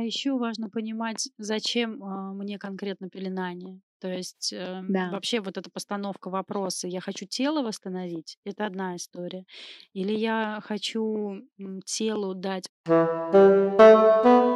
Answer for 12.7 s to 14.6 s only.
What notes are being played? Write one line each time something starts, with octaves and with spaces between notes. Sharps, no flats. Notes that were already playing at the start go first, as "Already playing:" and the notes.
E3
G3
A3
B3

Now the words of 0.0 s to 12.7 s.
еще важно понимать, зачем э, мне конкретно пеленание. То есть э, да. вообще вот эта постановка вопроса, я хочу тело восстановить, это одна история. Или я хочу телу дать